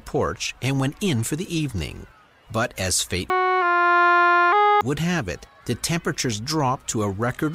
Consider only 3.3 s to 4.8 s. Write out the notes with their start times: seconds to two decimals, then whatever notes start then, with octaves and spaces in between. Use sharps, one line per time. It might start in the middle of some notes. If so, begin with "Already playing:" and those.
Already playing: F#4
3.62 F4
4.53 G#4